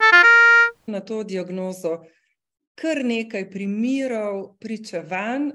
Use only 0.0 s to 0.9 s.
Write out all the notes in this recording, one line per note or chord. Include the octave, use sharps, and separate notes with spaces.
A4
F4
A#4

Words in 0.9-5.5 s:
na to diagnozo kar nekaj primerov pričevanj